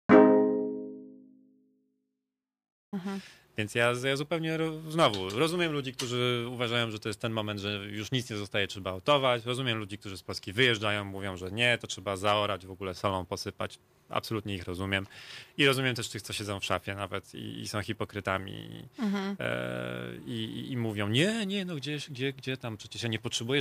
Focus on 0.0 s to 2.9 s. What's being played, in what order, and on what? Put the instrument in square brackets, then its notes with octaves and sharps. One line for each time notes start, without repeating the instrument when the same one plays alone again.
[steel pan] G#3 C4 D#4